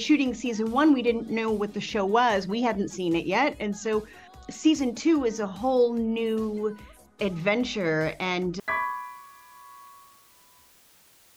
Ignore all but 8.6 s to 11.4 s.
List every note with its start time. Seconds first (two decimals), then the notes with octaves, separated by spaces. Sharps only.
8.68 B5 C#6 D6 G#6 B6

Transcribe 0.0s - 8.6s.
shooting season one, we didn't know what the show was. We hadn't seen it yet, and so season two is a whole new adventure. And